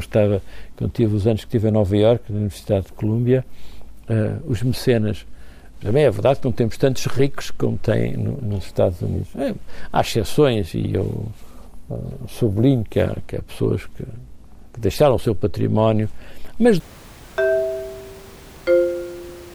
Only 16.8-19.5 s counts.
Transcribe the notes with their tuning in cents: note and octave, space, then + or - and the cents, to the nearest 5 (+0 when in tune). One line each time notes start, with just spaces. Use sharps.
G4 -15 E5 -30
F4 +0 C5 +0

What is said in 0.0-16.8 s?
estava, quando tive os anos que estive em Nova Iorque, na Universidade de Colômbia, uh, os mecenas, também é verdade que não temos tantos ricos como tem no, nos Estados Unidos. É, há exceções e eu uh, sublinho que há, que há pessoas que, que deixaram o seu património, mas